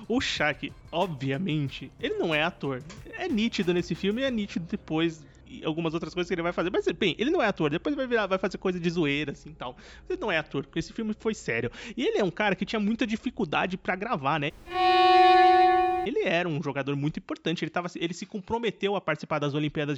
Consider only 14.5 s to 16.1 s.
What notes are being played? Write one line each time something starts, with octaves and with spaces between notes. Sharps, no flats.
F4 F#4